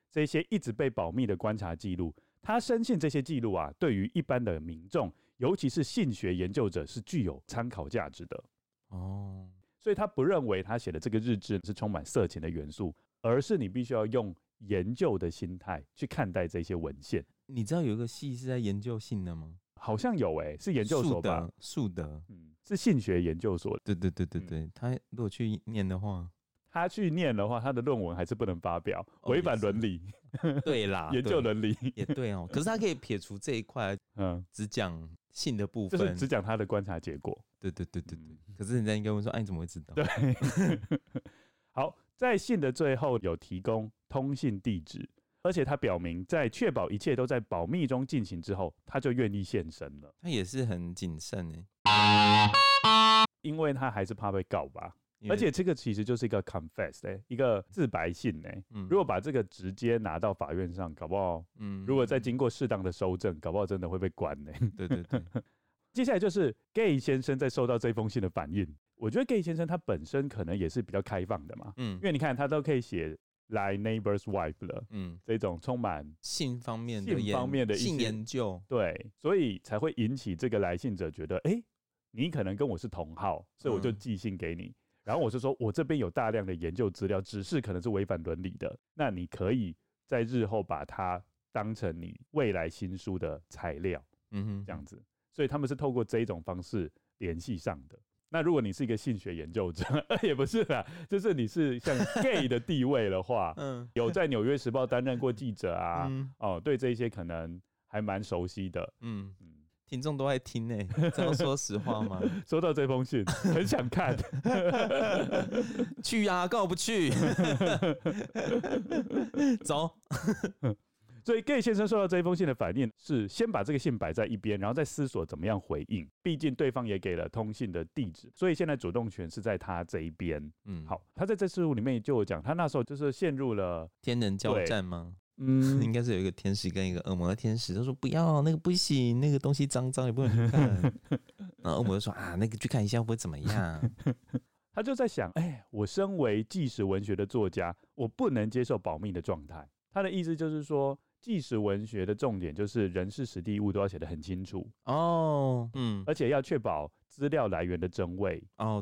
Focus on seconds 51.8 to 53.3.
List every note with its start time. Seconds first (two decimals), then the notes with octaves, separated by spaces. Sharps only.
51.86 G#2
52.54 C#5
52.85 A3